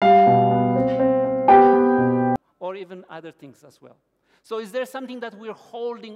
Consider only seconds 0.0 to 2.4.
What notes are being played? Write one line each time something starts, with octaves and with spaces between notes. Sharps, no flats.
G3 F5
B2
B3
C4
C4
C4
B3 G4 G5
B3
B2